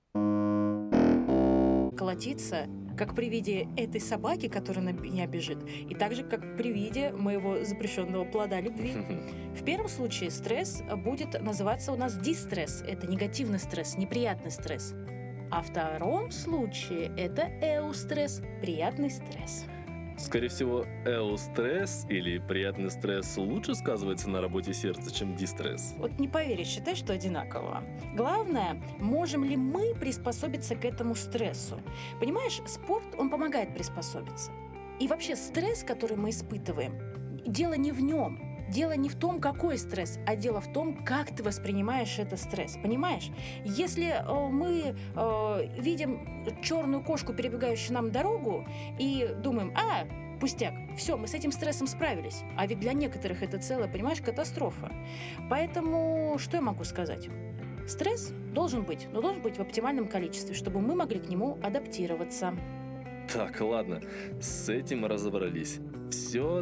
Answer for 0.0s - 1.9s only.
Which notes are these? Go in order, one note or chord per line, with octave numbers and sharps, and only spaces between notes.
G#2
E1
C2